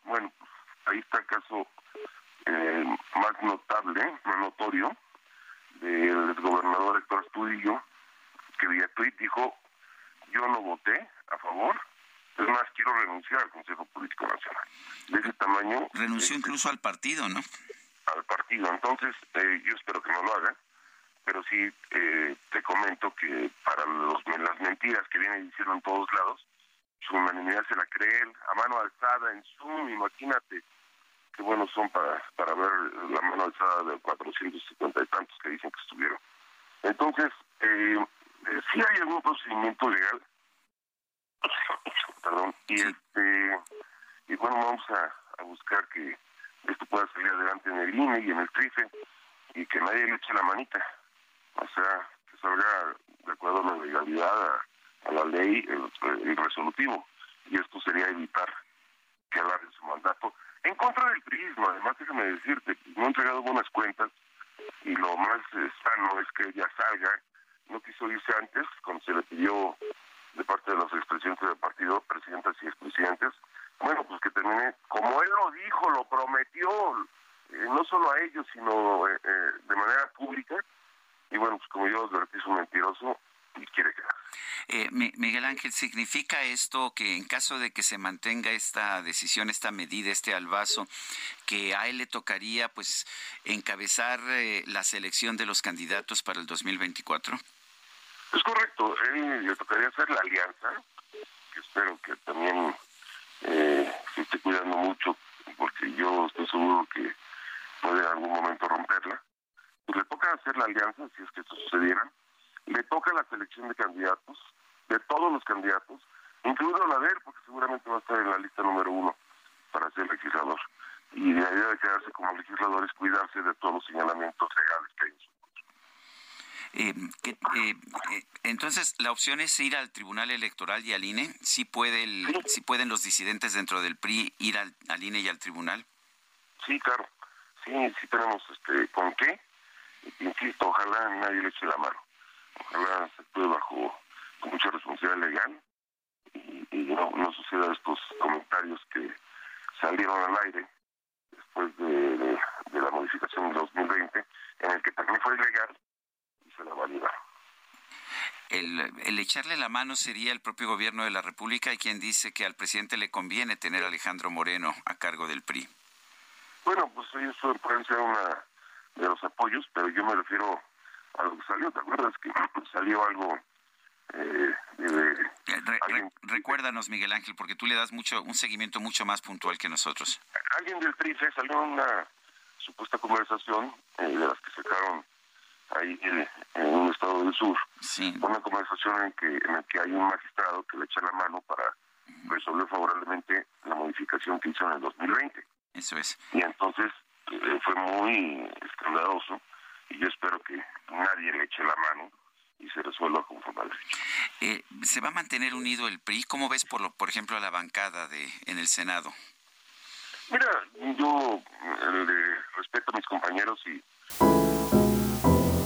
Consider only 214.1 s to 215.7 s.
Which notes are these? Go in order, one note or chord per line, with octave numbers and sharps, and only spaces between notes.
C#2 C#3 E3 A3 B5
C#2 B2 G#3
F1 E2 C3 B5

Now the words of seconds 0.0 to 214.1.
Bueno, ahí está el caso eh, más notable, más notorio, del gobernador Héctor Astudillo, que vía tweet dijo, yo no voté a favor, es más, quiero renunciar al Consejo Político Nacional. De ese tamaño... Renunció incluso al partido, ¿no? Al partido. Entonces, eh, yo espero que no lo haga, pero sí eh, te comento que para los, las mentiras que viene diciendo en todos lados, su unanimidad se la cree él, a mano alzada en Zoom, imagínate qué buenos son para, para ver la mano alzada de 450 y tantos que dicen que estuvieron. Entonces, eh, eh, sí hay algún procedimiento legal, perdón, y este, y bueno, vamos a, buscar que esto pueda salir adelante en el INE y en el TRIFE y que nadie le eche la manita, o sea, que salga de acuerdo a la legalidad, a, la ley, el, resolutivo, y esto sería evitar que alargue su mandato en contra del prisma, además déjame decirte, no ha entregado buenas cuentas y lo más eh, sano es que ella salga. No quiso irse antes, cuando se le pidió de parte de los expresidentes del partido, presidentas y expresidentes, bueno, pues que termine, como él lo dijo, lo prometió, eh, no solo a ellos, sino eh, de manera pública, y bueno, pues como yo advertí, es un mentiroso y quiere. Eh, Miguel Ángel, ¿significa esto que en caso de que se mantenga esta decisión, esta medida, este albazo, que a él le tocaría pues encabezar eh, la selección de los candidatos para el 2024? Es correcto, él le tocaría hacer la alianza, que espero que también eh, se esté cuidando mucho, porque yo estoy seguro que puede en algún momento romperla. Pues le toca hacer la alianza, si es que esto sucediera, le toca la selección de candidatos, de todos los candidatos, incluido la de él, porque seguramente va a estar en la lista número uno para ser legislador. Y la idea de quedarse como legislador es cuidarse de todos los señalamientos legales que hay en su eh, eh, eh, entonces, la opción es ir al Tribunal Electoral y al INE. ¿Sí, puede el, sí. pueden los disidentes dentro del PRI ir al, al, INE y al Tribunal? Sí, claro. Sí, sí tenemos este, con qué. Insisto, ojalá nadie le eche la mano ojalá se actúe bajo con mucha responsabilidad legal y, no, no suceda estos comentarios que salieron al aire después de, la modificación del 2020 en el que también fue ilegal y se la validaron. El, el, echarle la mano sería el propio gobierno de la República y quien dice que al presidente le conviene tener a Alejandro Moreno a cargo del PRI. Bueno, pues eso puede ser una de los apoyos, pero yo me refiero algo salió, ¿te acuerdas que salió algo eh, recuérdanos, Miguel Ángel, porque tú le das mucho un seguimiento mucho más puntual que nosotros. Alguien del TRIFE salió una supuesta conversación eh, de las que sacaron ahí en, un estado del sur. Una conversación en que, en el que hay un magistrado que le echa la mano para resolver favorablemente la modificación que hizo en el 2020. Eso es. Y entonces eh, fue muy escandaloso y yo espero que nadie le eche la mano y se resuelva conforme al derecho. Eh, ¿Se va a mantener unido el PRI? ¿Cómo ves, por, lo, por ejemplo, a la bancada de en el Senado? Mira, yo eh, respeto a mis compañeros y